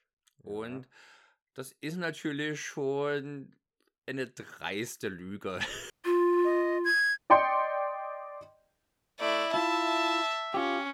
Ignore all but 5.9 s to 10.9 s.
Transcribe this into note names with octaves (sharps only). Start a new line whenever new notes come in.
F4
D#5
G#6
D5 D#5 G5 C6 G6 C#7
A3 E4 D5
E4 F4 E5 A5
C#4 F4 G4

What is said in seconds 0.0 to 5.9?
Ja. Und das ist natürlich schon eine dreiste Lüge,